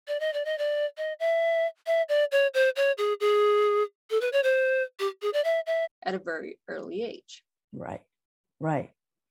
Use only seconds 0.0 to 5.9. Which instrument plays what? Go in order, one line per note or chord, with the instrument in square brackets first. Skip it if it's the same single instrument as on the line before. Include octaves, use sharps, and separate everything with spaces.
[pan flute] D5
D#5
D5
D#5
D5
D#5
E5
E5
D5
C#5
C5
C#5
G#4
G#4
A4
B4
C#5
C5
G4
G#4
D5
E5
E5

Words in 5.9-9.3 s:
at a very early age. Right, right.